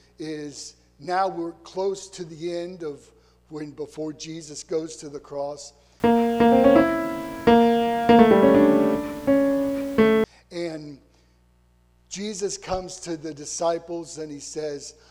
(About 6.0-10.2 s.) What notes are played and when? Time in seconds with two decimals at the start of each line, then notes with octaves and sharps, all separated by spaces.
6.04 A#3
6.40 A#3
6.52 C4
6.64 C#4
6.76 E4
7.47 A#3
8.09 A#3
8.19 A3
8.31 G3
8.42 C#4
8.55 D4
9.27 C#4
9.98 A3